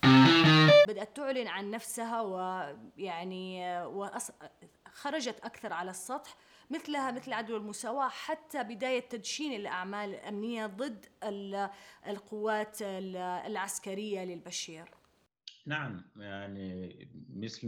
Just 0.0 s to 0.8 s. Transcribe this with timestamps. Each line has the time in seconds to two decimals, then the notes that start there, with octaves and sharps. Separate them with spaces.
0.04 C3
0.25 E3
0.45 D#3
0.68 D5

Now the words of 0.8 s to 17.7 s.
بدأت تعلن عن نفسها ويعني وأص... خرجت أكثر على السطح. مثلها مثل العدل والمساواة حتى بداية تدشين الأعمال الأمنية ضد ال- القوات ال- العسكرية للبشير. نعم يعني مثل